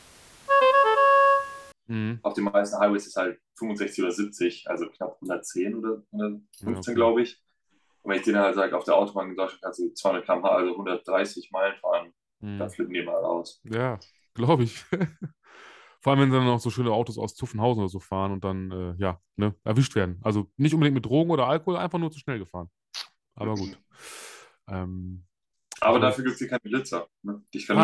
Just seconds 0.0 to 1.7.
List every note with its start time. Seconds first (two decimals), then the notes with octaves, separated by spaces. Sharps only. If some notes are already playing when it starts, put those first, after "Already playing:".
0.49 C#5
0.61 C5
0.73 C#5
0.84 A4
0.96 C#5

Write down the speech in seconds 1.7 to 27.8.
Mhm. Auf den meisten Highways ist es halt 65 oder 70, also knapp 110 oder 115, ja, okay. glaube ich. Und wenn ich denen halt sage, auf der Autobahn in Deutschland kannst du 200 km/h, also 130 Meilen fahren, mhm. dann flippen die mal raus. Ja, glaube ich. Vor allem, wenn sie dann noch so schöne Autos aus Zuffenhausen oder so fahren und dann, äh, ja, ne, erwischt werden. Also nicht unbedingt mit Drogen oder Alkohol, einfach nur zu schnell gefahren. Aber gut. Ähm, aber dafür gibt es hier keine Blitzer. Ne? Ich kann ah.